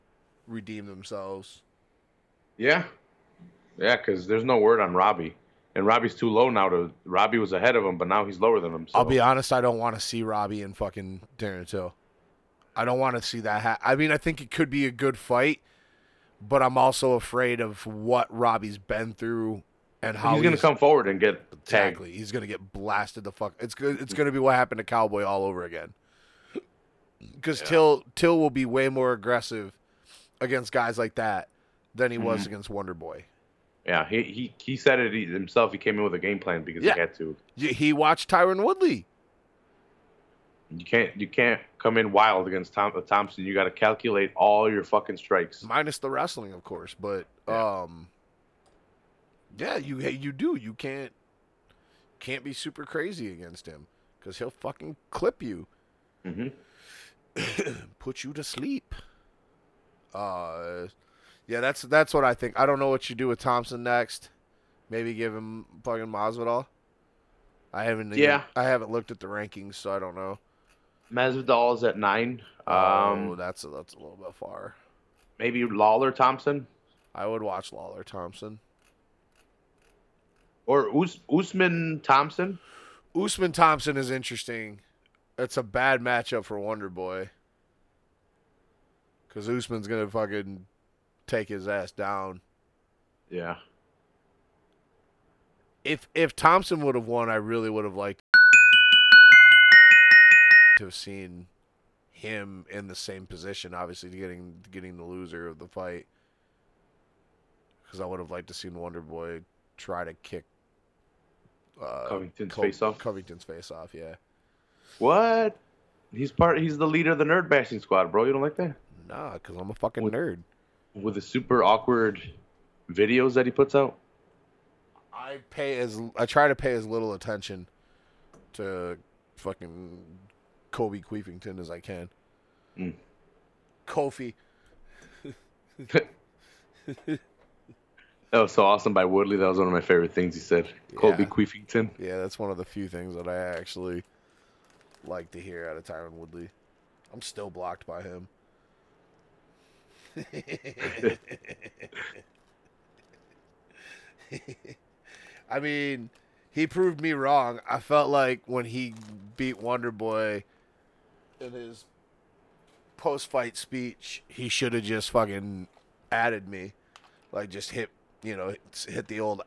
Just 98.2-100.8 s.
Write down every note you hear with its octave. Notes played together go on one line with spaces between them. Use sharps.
F#6
D#7
F#7
F#7
F#6
C7
F#7
A#6
D#7
A#6
D#7
A#6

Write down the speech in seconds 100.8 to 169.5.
to have seen him in the same position, obviously getting getting the loser of the fight. Because I would have liked to seen Wonder Boy try to kick uh, Covington's Co- face off. Covington's face off, yeah. What? He's part. He's the leader of the nerd bashing squad, bro. You don't like that? Nah, because I'm a fucking What- nerd. With the super awkward videos that he puts out. I pay as I try to pay as little attention to fucking Kobe Queefington as I can. Mm. Kofi. That was so awesome by Woodley. That was one of my favorite things he said. Yeah. Queefington. Yeah, that's one of the few things that I actually like to hear out of Tyron Woodley. I'm still blocked by him. I mean, he proved me wrong. I felt like when he beat Wonder Boy in his post fight speech, he should have just fucking added me. Like, just hit, you know, hit the old